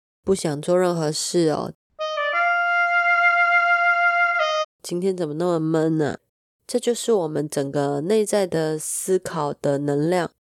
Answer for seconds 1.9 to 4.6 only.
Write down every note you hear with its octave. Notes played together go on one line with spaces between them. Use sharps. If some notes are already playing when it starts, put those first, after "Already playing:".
D#5
D5
F5
F5
D#5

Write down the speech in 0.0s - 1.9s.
不想做任何事哦，